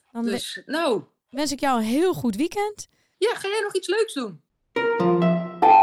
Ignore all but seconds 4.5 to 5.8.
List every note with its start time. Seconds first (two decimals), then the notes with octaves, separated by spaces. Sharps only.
4.76 A#4
5.00 F3
5.22 E5
5.62 G5 A5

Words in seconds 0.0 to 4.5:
Dan Dus, nou, wens ik jou een heel goed weekend. ja, ga jij nog iets leuks doen?